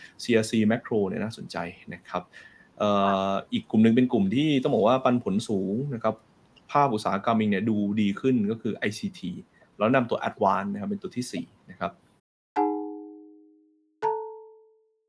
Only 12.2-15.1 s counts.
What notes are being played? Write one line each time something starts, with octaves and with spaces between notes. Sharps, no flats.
D#4 G#4 F#5 G#5 A5
A4 A5 A#5